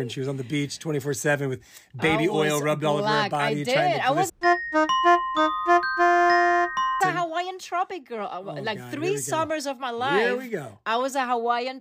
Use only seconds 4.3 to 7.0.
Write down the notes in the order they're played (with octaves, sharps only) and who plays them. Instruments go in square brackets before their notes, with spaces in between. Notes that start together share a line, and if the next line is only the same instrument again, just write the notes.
[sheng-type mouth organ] F4 [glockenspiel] A#6
[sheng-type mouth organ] D#4
[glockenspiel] C6
[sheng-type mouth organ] F4
[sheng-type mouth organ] D#4 [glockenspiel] D#6
[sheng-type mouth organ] F4
[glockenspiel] G6
[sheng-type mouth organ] F4
[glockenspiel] A#6
C6